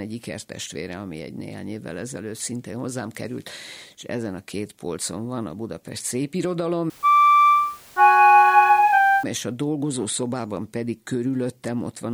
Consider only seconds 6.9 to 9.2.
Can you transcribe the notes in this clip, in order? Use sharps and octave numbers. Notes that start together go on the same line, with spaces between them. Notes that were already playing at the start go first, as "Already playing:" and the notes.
D6
F#4 G#5
G5